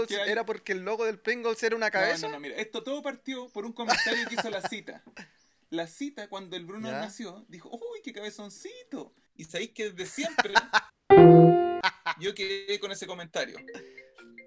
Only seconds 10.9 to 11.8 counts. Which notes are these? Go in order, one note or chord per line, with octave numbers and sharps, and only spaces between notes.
G4
E3 F4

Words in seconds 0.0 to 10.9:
Es que hay- ¿Era porque el logo del Pringles era una cabeza? No, no, no, mira, esto todo partió por un comentario que hizo la cita. La cita, cuando el Bruno ¿Ya? nació, dijo, ¡Uy, qué cabezoncito! Y sabéis que desde siempre